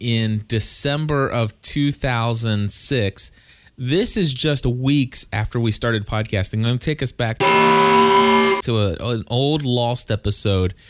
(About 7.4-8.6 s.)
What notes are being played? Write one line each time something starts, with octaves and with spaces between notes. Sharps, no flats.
G4 C#5 B5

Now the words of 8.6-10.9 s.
to a, an old lost episode